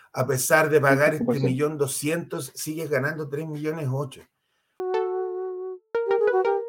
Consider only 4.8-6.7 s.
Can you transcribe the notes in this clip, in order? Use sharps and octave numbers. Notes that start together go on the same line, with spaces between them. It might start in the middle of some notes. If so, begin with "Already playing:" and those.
Already playing: F#4
A4
A#4
G4 A#4
G#4
F#4 B4
G4 A#4